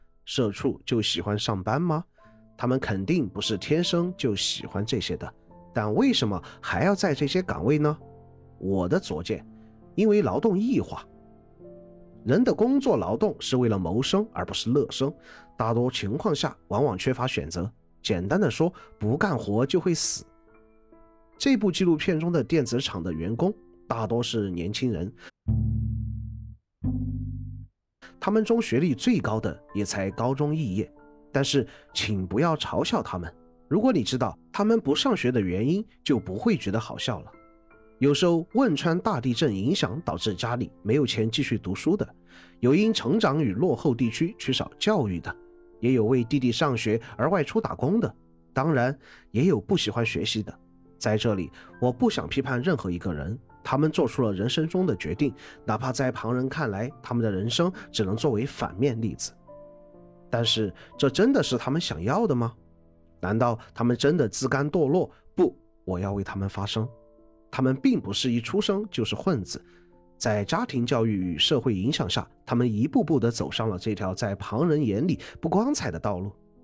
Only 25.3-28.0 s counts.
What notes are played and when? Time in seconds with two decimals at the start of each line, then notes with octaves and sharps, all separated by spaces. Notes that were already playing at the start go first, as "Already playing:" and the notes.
25.48 C#2 A2
26.84 G1 B3 C4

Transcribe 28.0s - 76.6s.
他们中学历最高的也才高中肄业。但是，请不要嘲笑他们。如果你知道他们不上学的原因，就不会觉得好笑了。有受汶川大地震影响导致家里没有钱继续读书的，有因成长于落后地区缺少教育的，也有为弟弟上学而外出打工的，当然也有不喜欢学习的。在这里，我不想批判任何一个人，他们做出了人生中的决定，哪怕在旁人看来，他们的人生只能作为反面例子。但是，这真的是他们想要的吗？难道他们真的自甘堕落？不，我要为他们发声。他们并不是一出生就是混子，在家庭教育与社会影响下，他们一步步地走上了这条在旁人眼里不光彩的道路。